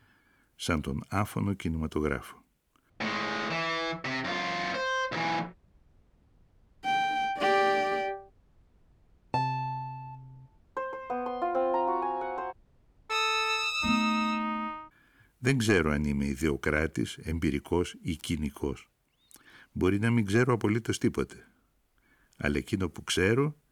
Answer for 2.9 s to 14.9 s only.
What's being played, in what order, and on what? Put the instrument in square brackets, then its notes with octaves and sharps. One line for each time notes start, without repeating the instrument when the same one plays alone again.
[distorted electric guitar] A2 G#3
E3
C3
F#2 F4
C5
B1 E3
[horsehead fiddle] G5
G4 D5
[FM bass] C3 [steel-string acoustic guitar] A5
[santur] C5
C5
B3
C6
F4
C4
A#5
F#4
G#5
F#5
C5
[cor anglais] A4 [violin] D#6 E6
[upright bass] A3 B3 [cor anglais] D#4